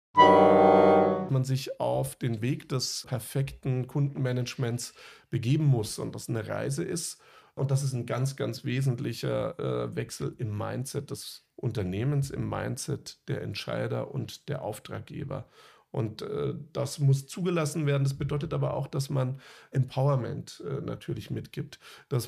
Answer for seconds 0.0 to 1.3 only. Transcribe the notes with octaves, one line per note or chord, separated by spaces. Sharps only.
G2 D#3 F#3 B5